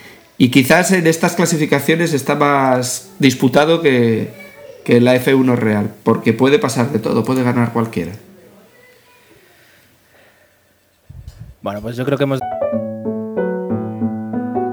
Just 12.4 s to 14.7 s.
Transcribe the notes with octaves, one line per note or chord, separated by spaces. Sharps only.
F#5
E5
D5
A2 C#5
A3
F#3 B4
A2
A2
B3
F#4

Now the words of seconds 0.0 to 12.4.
y quizás en estas clasificaciones está más disputado que, la F1 real, porque puede pasar de todo, puede ganar cualquiera. Bueno, pues yo creo que hemos